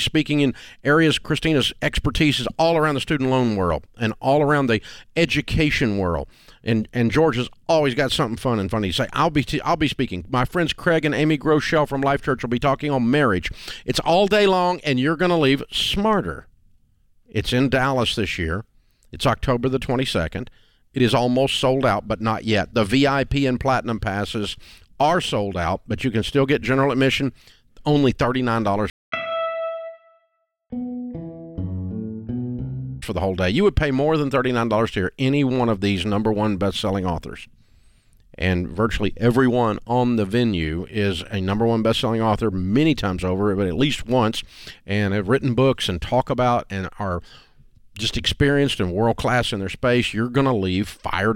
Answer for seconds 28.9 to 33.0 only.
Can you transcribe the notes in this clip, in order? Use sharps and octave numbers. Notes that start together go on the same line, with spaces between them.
E5
B3
E3
F#2
A2
B2
C2